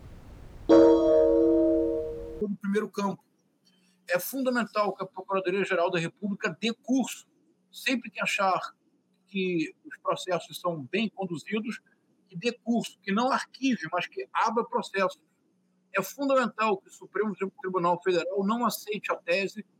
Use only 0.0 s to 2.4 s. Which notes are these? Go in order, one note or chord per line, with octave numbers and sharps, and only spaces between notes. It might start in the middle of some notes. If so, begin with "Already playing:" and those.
E4 A#4 C#5 D#5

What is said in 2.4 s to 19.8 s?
no primeiro campo. É fundamental que a Procuradoria-Geral da República dê curso, sempre que achar que os processos são bem conduzidos, que dê curso, que não arquive, mas que abra processos. É fundamental que o Supremo Tribunal Federal não aceite a tese